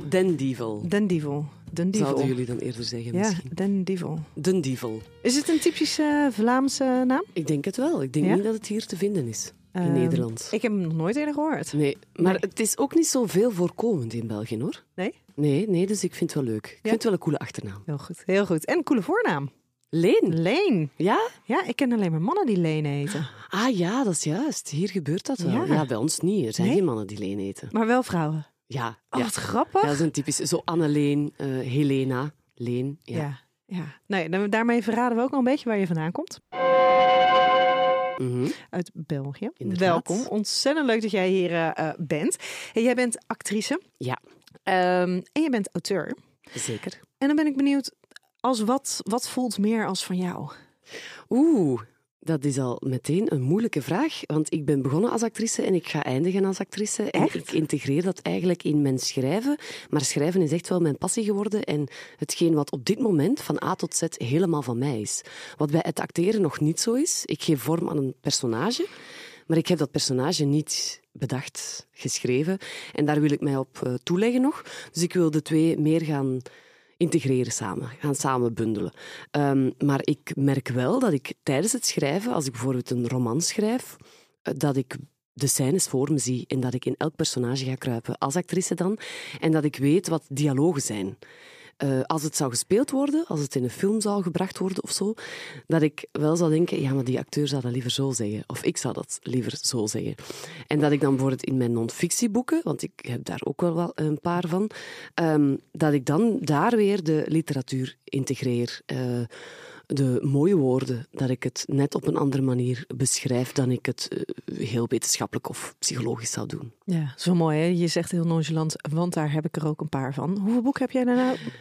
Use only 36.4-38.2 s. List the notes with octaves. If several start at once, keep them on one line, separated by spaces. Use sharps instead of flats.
C5 F#5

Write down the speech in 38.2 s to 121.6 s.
Mhm. Uit België. Inderdaad. Welkom. Ontzettend leuk dat jij hier eh, eh, bent. Hey, jij bent actrice ja, ehm, en je bent auteur. zeker. En dan ben ik benieuwd, als wat, wat voelt meer als van jou? Oeh, dat is al meteen een moeilijke vraag. Want ik ben begonnen als actrice en ik ga eindigen als actrice. En Echt? ik integreer dat eigenlijk in mijn schrijven. Maar schrijven is echt wel mijn passie geworden. En hetgeen wat op dit moment van A tot Z helemaal van mij is. Wat bij het acteren nog niet zo is. Ik geef vorm aan een personage. Maar ik heb dat personage niet bedacht, geschreven. En daar wil ik mij op eh, toeleggen nog. Dus ik wil de twee meer gaan integreren samen, gaan samen bundelen. Ehm, maar ik merk wel dat ik tijdens het schrijven, als ik bijvoorbeeld een roman schrijf, eh, dat ik de scènes voor me zie en dat ik in elk personage ga kruipen, als actrice dan, en dat ik weet wat dialogen zijn. Eh, als het zou gespeeld worden, als het in een film zou gebracht worden of zo, dat ik wel zou denken, ja, maar die acteur zou dat liever zo zeggen. Of ik zou dat liever zo zeggen. En dat ik dan bijvoorbeeld in mijn non-fictieboeken, want ik heb daar ook wel, een paar van, ehm, dat ik dan daar weer de literatuur integreer. eh, de mooie woorden, dat ik het net op een andere manier beschrijf dan ik het eh, heel wetenschappelijk of psychologisch zou doen. Ja, zo mooi hè. Je zegt heel nonchalant, want daar heb ik er ook een paar van. Hoeveel boeken heb jij daarna?